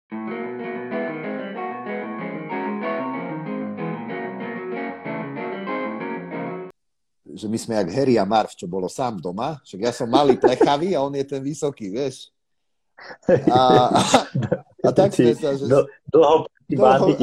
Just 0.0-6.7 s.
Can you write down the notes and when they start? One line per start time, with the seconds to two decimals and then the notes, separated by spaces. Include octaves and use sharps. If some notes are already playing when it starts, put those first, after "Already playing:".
0.12 A2
0.27 F#3 A#3
0.43 B2
0.59 F#3 A#3
0.75 B2
0.91 G#3 B3 E4 G4
1.07 D#3
1.23 G#3 C4
1.39 G3
1.55 A#3 D4 F#4
1.71 B2
1.86 G#3 B3
2.02 A2
2.19 F3 G#3 C#4
2.34 D#3
2.50 G#3 C#4 F#4 A#4
2.65 G#3
2.81 B3 E4 A4 C#5
2.98 C3
3.14 F3 A#3 C#4
3.30 D#3
3.46 G#3 C4
3.61 G#2
3.78 E3 G#3 B3
3.93 A#2
4.09 F#3 A#3 C#4
4.25 C2
4.40 B2 F#3 A#3
4.57 F#3
4.72 A#3 C#4
4.88 F#2
5.05 C#3 E3 A3 D4
5.20 C#3
5.36 F#3 A#3 D4
5.52 G3
5.67 C4 D#4 G#4 C5
5.84 A2
6.00 F#3 A#3 C#4
6.15 F2
6.31 C#3 F3 A#3 D#4
6.47 F#3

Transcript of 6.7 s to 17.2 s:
že my sme jak Harry a Marv, čo bolo sám doma, však ja som malý plechavý a on je ten vysoký, vieš. A, a, a tak sme sa, že... Do, dlho banditi.